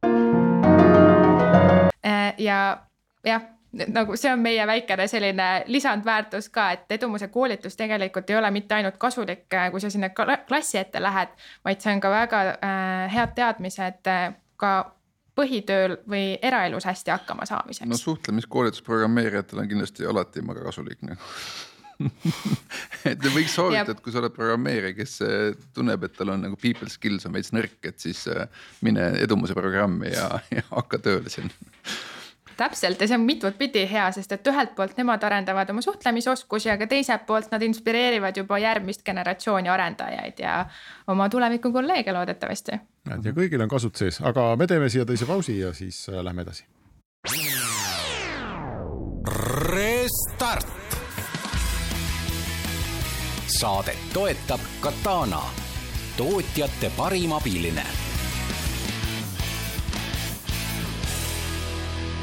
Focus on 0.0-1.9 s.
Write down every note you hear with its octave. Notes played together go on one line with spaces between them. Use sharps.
A#3 F4
F3
F#2 D#4 F#4
F4 G#4
F#2 D#4
F4
F3 D#4 F#4
B4 D#5
F#2 C#5 F5
C#5 F5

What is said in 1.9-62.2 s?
ja jah nagu see on meie väikene selline lisandväärtus ka, et edumuse koolitus tegelikult ei ole mitte ainult kasulik, kui sa sinna klassi ette lähed, vaid see on ka väga head teadmised ka põhitööl või eraelus hästi hakkama saamiseks? no suhtlemiskoolitus programmeerijatel on kindlasti alati väga kasulik nagu et võiks soovitada, et kui sa oled programmeerija, kes äh, tunneb, et tal on nagu people skills on veits nõrk, et siis äh, mine edumuse programmi ja, ja hakka tööle siin täpselt ja see on mitut pidi hea, sest et ühelt poolt nemad arendavad oma suhtlemisoskusi, aga teiselt poolt nad inspireerivad juba järgmist generatsiooni arendajaid ja oma tuleviku kolleege loodetavasti. näed ja kõigil on kasud sees, aga me teeme siia teise pausi ja siis äh, lähme edasi. Restart. saadet toetab Katana, tootjate parim abiline